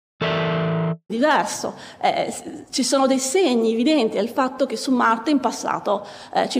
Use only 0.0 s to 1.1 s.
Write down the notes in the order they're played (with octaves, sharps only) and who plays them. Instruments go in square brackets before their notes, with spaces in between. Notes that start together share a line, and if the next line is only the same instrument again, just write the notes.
[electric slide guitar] E3 A4 A#4 D5 E5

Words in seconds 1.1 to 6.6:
diverso. Eh, ci sono dei segni evidenti del fatto che su Marte in passato eh, ci